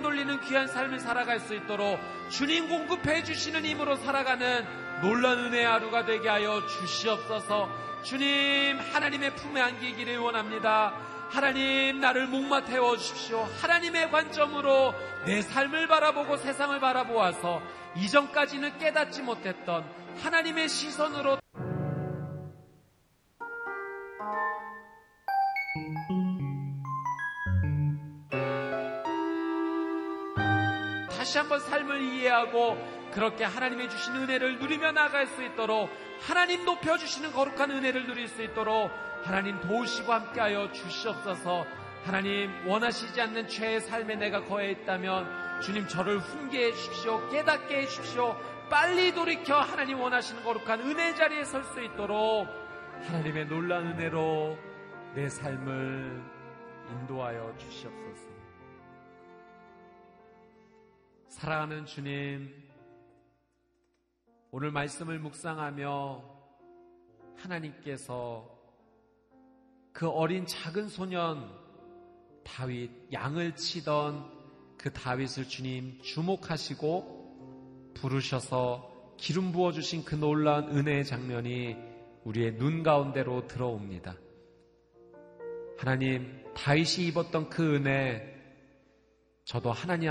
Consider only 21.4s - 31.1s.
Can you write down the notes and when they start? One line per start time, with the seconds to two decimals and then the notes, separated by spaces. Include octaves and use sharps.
21.55 G2 B2 D3 D#3 F3 F#3
23.40 A#4
23.66 G4
24.19 G#3
24.32 A4
25.28 G5
25.56 C#7
25.76 D#3
25.96 G#5
26.10 F#3
26.39 C#3
26.85 C6
27.05 B5
27.19 G#6
27.46 F#2
27.63 D3
28.32 C3 F#4 G#4 C#5 E7
28.72 E5
29.05 E4 G4 A#5
30.37 G#2 D#4 G5 G6 A#6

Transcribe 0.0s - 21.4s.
돌리는 귀한 삶을 살아갈 수 있도록 주님 공급해 주시는 힘으로 살아가는 놀란 은혜의 하루가 되게 하여 주시옵소서 주님 하나님의 품에 안기기를 원합니다. 하나님 나를 목마 태워 주십시오. 하나님의 관점으로 내 삶을 바라보고 세상을 바라보아서 이전까지는 깨닫지 못했던 하나님의 시선으로